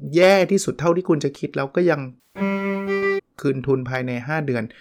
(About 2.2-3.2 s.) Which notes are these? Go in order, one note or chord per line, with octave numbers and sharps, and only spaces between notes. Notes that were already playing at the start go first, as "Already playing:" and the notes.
G3
G4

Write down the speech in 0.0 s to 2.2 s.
แย่ที่สุดเท่าที่คุณจะคิดแล้วก็ยัง